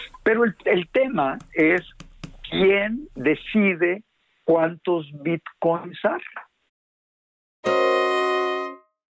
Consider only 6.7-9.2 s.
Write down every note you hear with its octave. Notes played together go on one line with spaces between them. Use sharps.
C#4 F#4 A#4 C5 D#5 C6